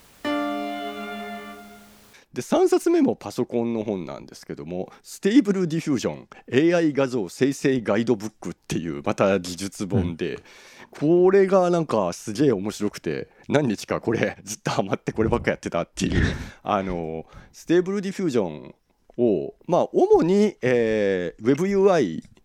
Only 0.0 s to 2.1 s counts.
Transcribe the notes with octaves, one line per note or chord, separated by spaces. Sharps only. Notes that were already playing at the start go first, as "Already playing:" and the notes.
G#3 D4 F5